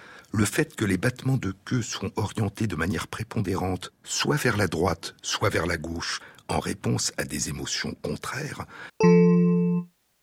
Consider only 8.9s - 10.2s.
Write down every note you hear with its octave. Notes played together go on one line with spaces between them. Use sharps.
F3 A4